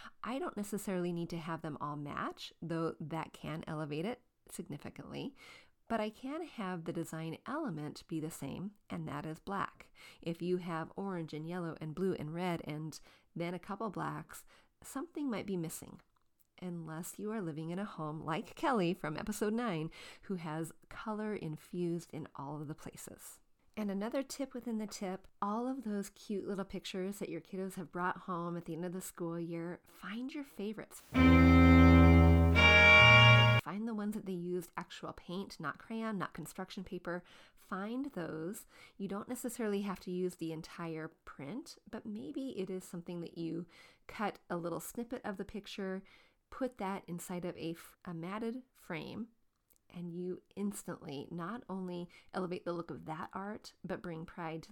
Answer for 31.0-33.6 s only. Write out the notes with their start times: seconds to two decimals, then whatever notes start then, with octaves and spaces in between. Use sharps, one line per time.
31.14 E2 C4
32.53 G#3 A#4 C#5
32.95 A#2